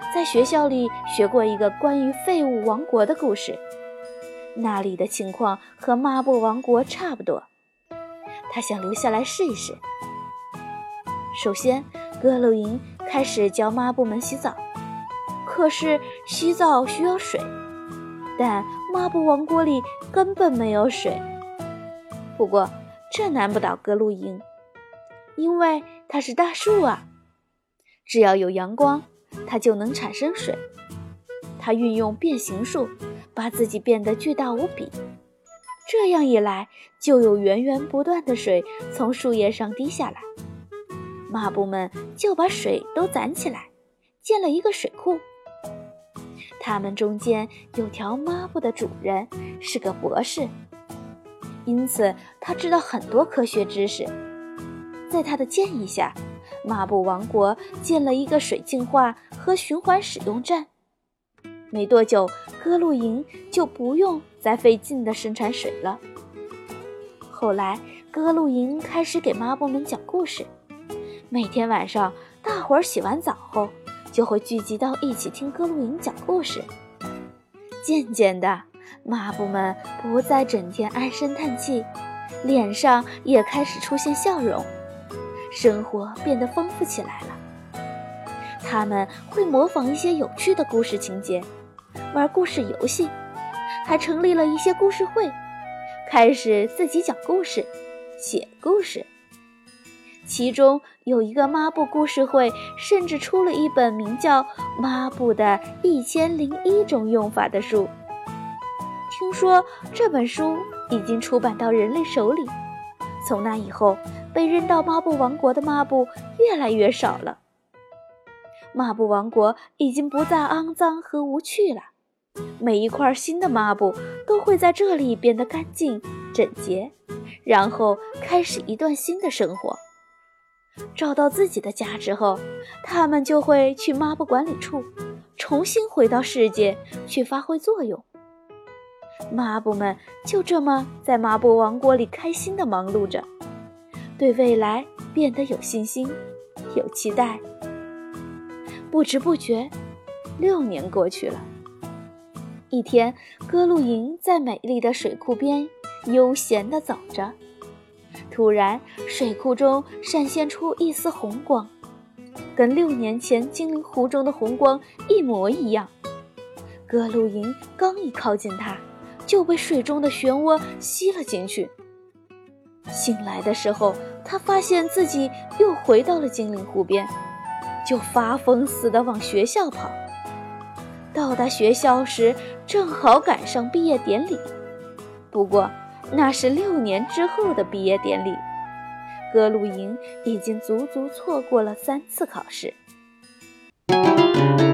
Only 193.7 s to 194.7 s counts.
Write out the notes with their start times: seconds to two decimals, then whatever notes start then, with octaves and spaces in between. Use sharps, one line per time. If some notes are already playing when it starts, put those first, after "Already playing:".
193.89 F#3 G#5
194.03 G3 E4 G4
194.17 F4 F5 C6
194.34 C#3 D4 B4
194.58 E4 A4 A#5